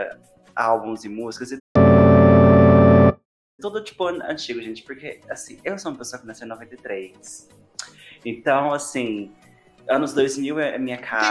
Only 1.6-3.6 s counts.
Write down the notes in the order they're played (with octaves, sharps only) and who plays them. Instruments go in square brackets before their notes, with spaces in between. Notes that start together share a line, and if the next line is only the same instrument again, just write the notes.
[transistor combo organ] F#2 C3 A3 D5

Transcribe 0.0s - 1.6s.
a- álbuns e músicas e